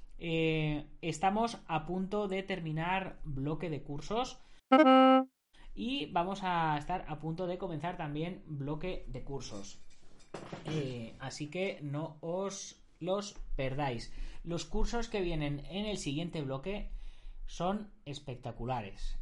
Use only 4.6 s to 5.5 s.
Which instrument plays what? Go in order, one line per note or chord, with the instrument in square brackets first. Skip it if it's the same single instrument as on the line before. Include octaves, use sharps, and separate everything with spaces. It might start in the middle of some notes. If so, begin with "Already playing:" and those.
[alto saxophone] C4
D#4
C4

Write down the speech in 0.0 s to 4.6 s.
Eh, estamos a punto de terminar bloque de cursos